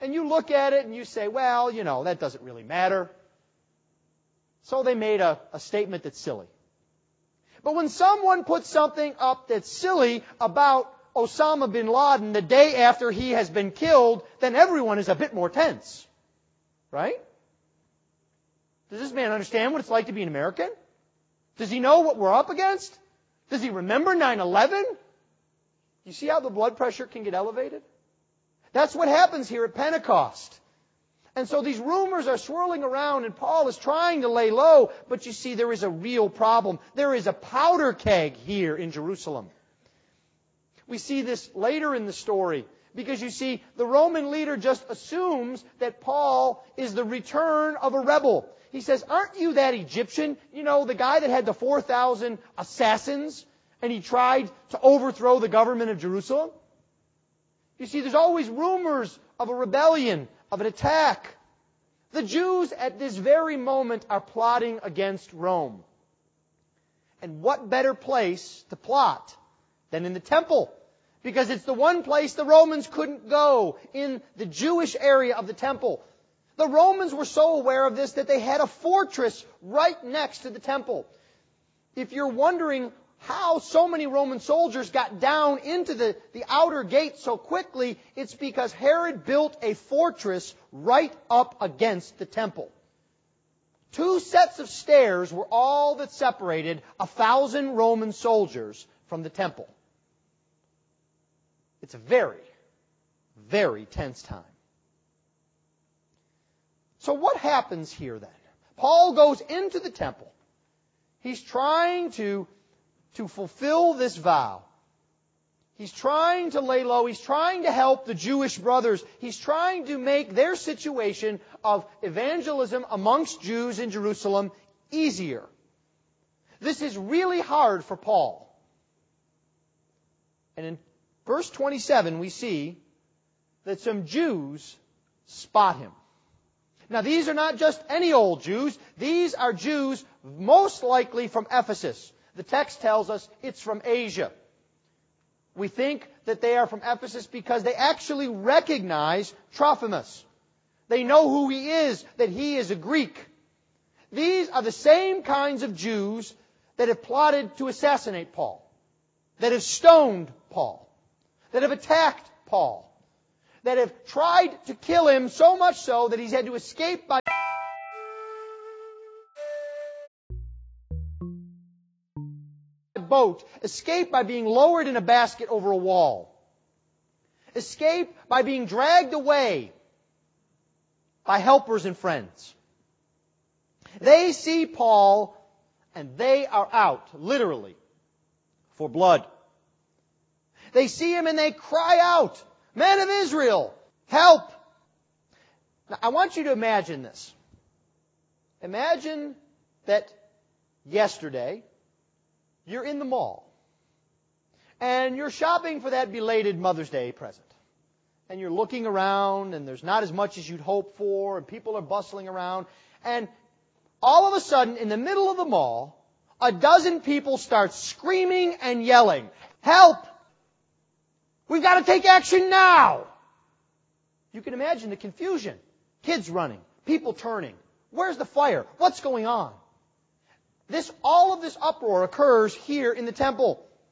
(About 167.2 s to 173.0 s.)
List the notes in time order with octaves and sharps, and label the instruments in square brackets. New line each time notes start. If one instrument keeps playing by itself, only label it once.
[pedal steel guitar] E5 G5 [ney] B5
[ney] A4
D5
[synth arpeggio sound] A#1
D#2
F3
D3